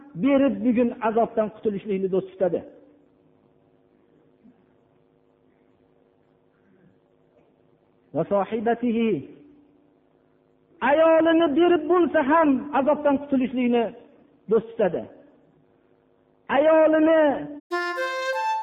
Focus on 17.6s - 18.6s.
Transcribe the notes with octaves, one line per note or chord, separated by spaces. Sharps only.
F4
C5
A5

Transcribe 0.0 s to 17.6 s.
berib bugun azobdan qutulishlikni do'st tutadi. Ayolini berib bo'lsa ham azobdan qutulishlikni do'st tutadi. Ayolini